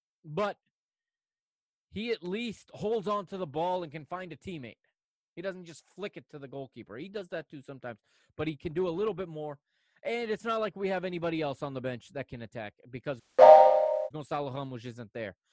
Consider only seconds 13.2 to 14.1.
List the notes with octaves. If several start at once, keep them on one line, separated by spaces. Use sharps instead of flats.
C5 D5 D#5 F5 G5 A#5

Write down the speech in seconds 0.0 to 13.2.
but he at least holds on to the ball and can find a teammate. He doesn't just flick it to the goalkeeper. He does that too sometimes, but he can do a little bit more. And it's not like we have anybody else on the bench that can attack because